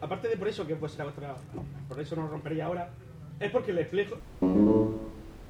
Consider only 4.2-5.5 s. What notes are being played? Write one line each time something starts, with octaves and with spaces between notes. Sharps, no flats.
F#2
G#2
A2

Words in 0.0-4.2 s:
Aparte de por eso, que pues será vuestra. Por eso no rompería ahora. Es porque el espejo.